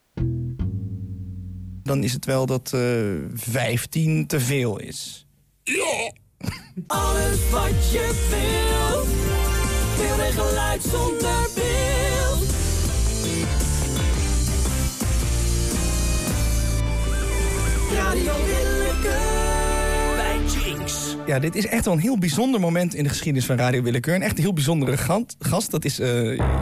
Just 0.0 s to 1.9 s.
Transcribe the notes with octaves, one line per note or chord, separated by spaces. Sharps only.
E1 E4
G#1 F#2